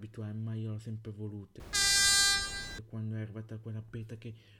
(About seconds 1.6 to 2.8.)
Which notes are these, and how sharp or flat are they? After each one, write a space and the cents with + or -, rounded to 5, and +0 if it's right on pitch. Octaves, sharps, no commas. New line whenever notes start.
G4 +25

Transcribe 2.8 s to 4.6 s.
E quando è arrivata quella beta che